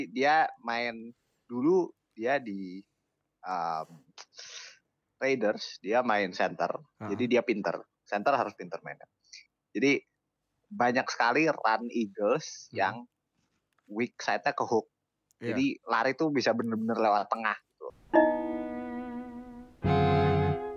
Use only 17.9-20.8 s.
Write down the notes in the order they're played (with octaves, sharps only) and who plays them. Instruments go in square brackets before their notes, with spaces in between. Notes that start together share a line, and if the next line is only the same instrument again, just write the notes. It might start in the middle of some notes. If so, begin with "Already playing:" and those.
[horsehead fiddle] B3 [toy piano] D#4 E4 D#5
[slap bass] F#2 D3 D#3 [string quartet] C4 F4 F#5 [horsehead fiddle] G#4